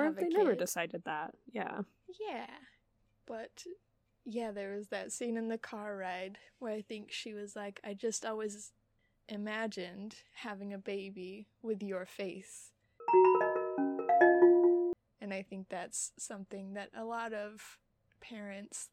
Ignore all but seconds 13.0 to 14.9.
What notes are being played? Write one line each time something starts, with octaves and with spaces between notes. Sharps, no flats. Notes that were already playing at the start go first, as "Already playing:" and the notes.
Already playing: A#4
A#5
F#4
B5
A#4
D#5
A#4
C#4
A#4
F5
F4 D#5
F4
F4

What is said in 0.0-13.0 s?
if they never decided that yeah. Yeah. But yeah there was that scene in the car ride where i think she was like i just always imagined having a baby with your face.